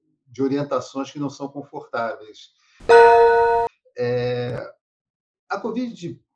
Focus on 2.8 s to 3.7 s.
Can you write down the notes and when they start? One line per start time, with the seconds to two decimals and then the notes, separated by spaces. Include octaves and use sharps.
2.89 A#4 F5 A#5 F#6